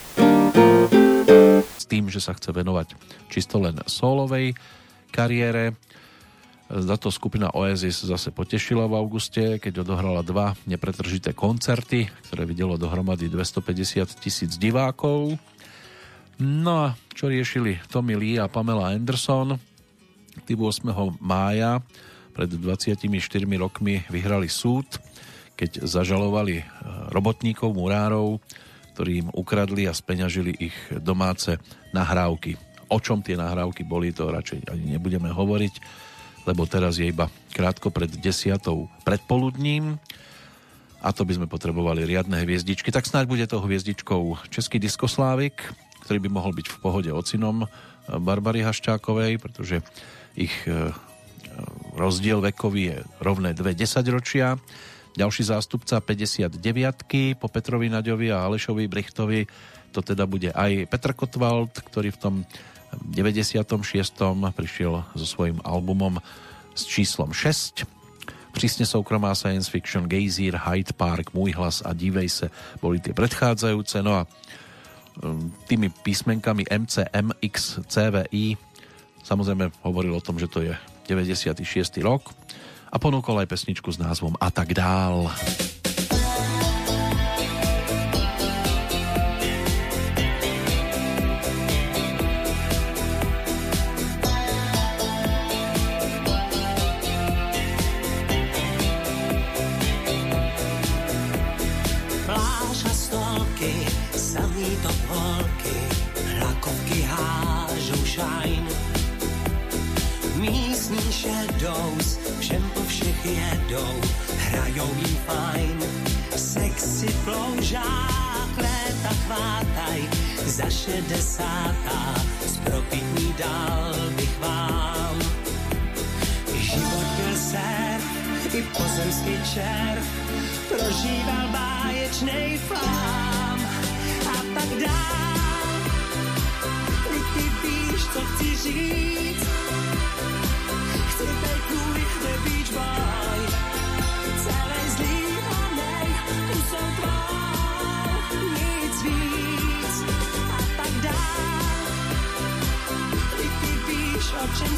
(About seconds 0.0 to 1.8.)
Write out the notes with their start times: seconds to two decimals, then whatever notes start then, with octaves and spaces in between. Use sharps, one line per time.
0.17 D#3 G3 A#3 D4
0.54 A2 F3 A#3 F4 A#4
0.92 A3 C4 G4
1.28 G3 D4 A4 C5 D#5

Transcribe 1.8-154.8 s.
s tým, že sa chce venovať čisto len solovej kariére. Za to skupina Oasis zase potešila v auguste, keď odohrala dva nepretržité koncerty, ktoré videlo dohromady 250 tisíc divákov. No a čo riešili Tommy Lee a Pamela Anderson? Tí 8. mája pred 24 rokmi vyhrali súd, keď zažalovali e, robotníkov, murárov, ktorí im ukradli a speňažili ich domáce nahrávky. O čom tie nahrávky boli, to radšej ani nebudeme hovoriť lebo teraz je iba krátko pred desiatou predpoludním a to by sme potrebovali riadne hviezdičky. Tak snáď bude to hviezdičkou Český diskoslávik, ktorý by mohol byť v pohode ocinom Barbary Haščákovej, pretože ich e, rozdiel vekový je rovné dve desaťročia. Ďalší zástupca 59 po Petrovi Naďovi a Alešovi Brichtovi to teda bude aj Petr Kotwald, ktorý v tom 96. prišiel so svojím albumom s číslom 6. Prísne soukromá science fiction Gazir, Hyde Park, Môj hlas a Dívej se boli tie predchádzajúce. No a tými písmenkami MCM, X, CVI samozrejme hovoril o tom, že to je 96. rok a ponúkol aj pesničku s názvom A tak dál. shadows, jedou, hrajou jim fajn. Sexy ploužák, léta chvátaj, za šedesátá, zpropitní dal bych vám. Život byl surf, i pozemský červ, prožíval báječnej flám a tak dál. Ty víš, co chci říct, čem